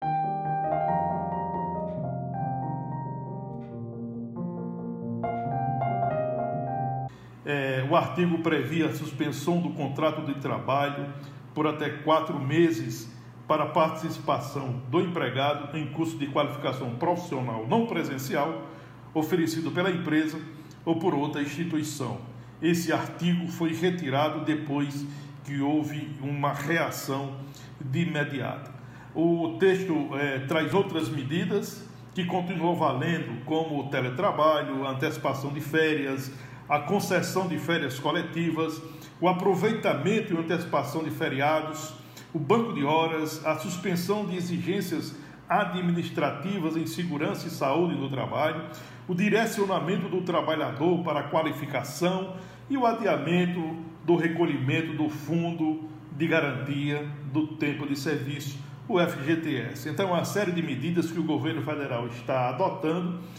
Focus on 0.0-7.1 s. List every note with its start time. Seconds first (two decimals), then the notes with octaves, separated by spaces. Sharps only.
0.02 D#3 G5
0.24 G3
0.44 D#3 G5
0.64 D#3 D#5
0.72 F5
0.81 G5
0.88 F2 A#5
1.10 G3 F5
1.32 G3 A#5
1.54 F2 A#5
1.75 G3 D#5
1.97 C3
2.04 F5
2.19 G3
2.34 G5
2.40 C3
2.62 D#3 A#5
2.83 C3
2.92 A#5
3.05 G3
3.27 G3
3.49 A#3
3.71 A#2
3.93 A#3
4.14 A#3
4.36 F3
4.57 A#3
4.79 A#3
5.01 A#2
5.23 A#3 F5
5.45 C3
5.51 G5
5.67 C3
5.81 F5
5.88 G3
6.02 F5
6.10 C3 D#5
6.32 A#3
6.39 F5
6.53 C3
6.67 G5
6.75 C3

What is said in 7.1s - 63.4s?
É, o artigo previa a suspensão do contrato de trabalho por até quatro meses para participação do empregado em curso de qualificação profissional não presencial oferecido pela empresa ou por outra instituição. Esse artigo foi retirado depois que houve uma reação de imediata. O texto é, traz outras medidas que continuam valendo, como o teletrabalho, a antecipação de férias, a concessão de férias coletivas, o aproveitamento e antecipação de feriados, o banco de horas, a suspensão de exigências administrativas em segurança e saúde do trabalho, o direcionamento do trabalhador para a qualificação e o adiamento do recolhimento do fundo de garantia do tempo de serviço, o FGTS. Então, uma série de medidas que o governo federal está adotando,